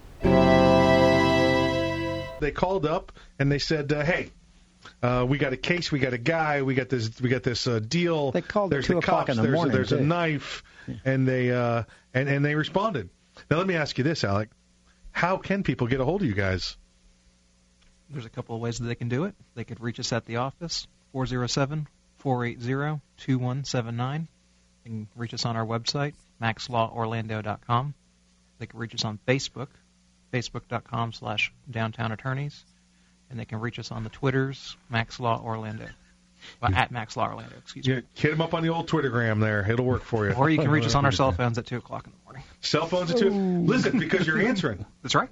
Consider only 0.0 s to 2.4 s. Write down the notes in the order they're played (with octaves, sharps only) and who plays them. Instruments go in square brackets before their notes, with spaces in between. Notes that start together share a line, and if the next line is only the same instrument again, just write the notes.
[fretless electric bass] F#1 F#3 [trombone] C3 [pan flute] E4 [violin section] C5 E5 B5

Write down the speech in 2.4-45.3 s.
They called up and they said, uh, hey. Uh, we got a case. We got a guy. We got this. We got this uh, deal. They called there's 2 the o'clock cops, in the there's morning, A, there's a too. knife, and they uh, and and they responded. Now let me ask you this, Alec. How can people get a hold of you guys? There's a couple of ways that they can do it. They could reach us at the office, 407 480 2179. They can reach us on our website, maxlaworlando.com. They can reach us on Facebook, facebook.com slash downtown attorneys. And they can reach us on the Twitters, Max Law Orlando. Well, at Max Law Orlando, excuse me. You hit them up on the old Twittergram there. It'll work for you. Or you can reach us on our cell phones at 2 o'clock in the morning. Cell phones at 2? Listen, because you're answering. That's right.